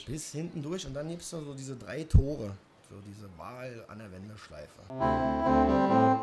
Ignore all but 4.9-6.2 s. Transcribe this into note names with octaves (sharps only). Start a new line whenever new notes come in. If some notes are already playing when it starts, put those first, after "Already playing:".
Already playing: C3
D2 C4 E4
D2
D2 C4
G3 C4
A2 C4